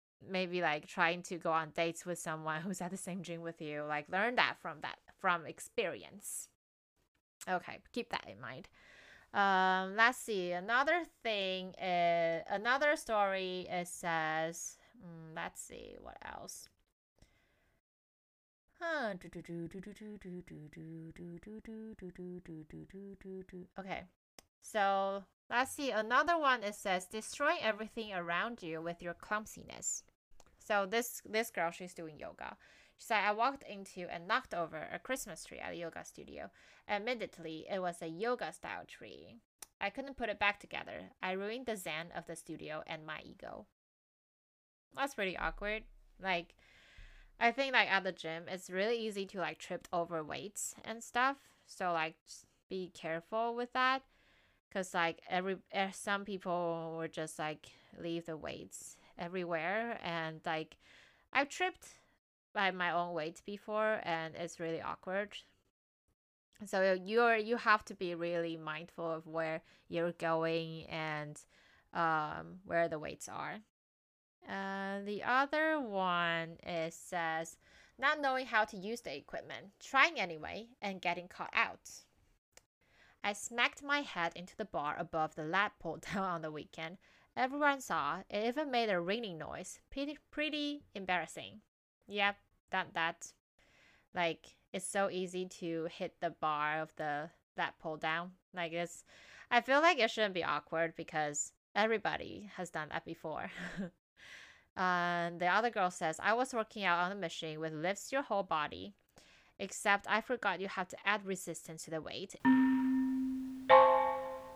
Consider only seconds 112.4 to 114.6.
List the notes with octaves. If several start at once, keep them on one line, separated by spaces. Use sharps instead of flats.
C4
C5 E5 G#5 A5 C6 C#6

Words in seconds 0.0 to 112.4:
maybe like trying to go on dates with someone who's at the same gym with you like learn that from that from experience okay keep that in mind um let's see another thing is another story it says mm, let's see what else Huh. okay so Let's see, another one it says destroy everything around you with your clumsiness. So this this girl, she's doing yoga. She said, I walked into and knocked over a Christmas tree at a yoga studio. Admittedly, it was a yoga style tree. I couldn't put it back together. I ruined the zen of the studio and my ego. That's pretty awkward. Like, I think like at the gym, it's really easy to like trip over weights and stuff. So like, be careful with that because like every eh, some people would just like leave the weights everywhere and like i've tripped by my own weight before and it's really awkward. So you're you have to be really mindful of where you're going and um, where the weights are. Uh, the other one is says not knowing how to use the equipment. Trying anyway and getting caught out I smacked my head into the bar above the lat pull down on the weekend. Everyone saw. It even made a ringing noise. Pretty, pretty embarrassing. Yep, that that. Like it's so easy to hit the bar of the lat pull down. Like it's, I feel like it shouldn't be awkward because everybody has done that before. and the other girl says, I was working out on the machine with lifts your whole body except I forgot you have to add resistance to the weight.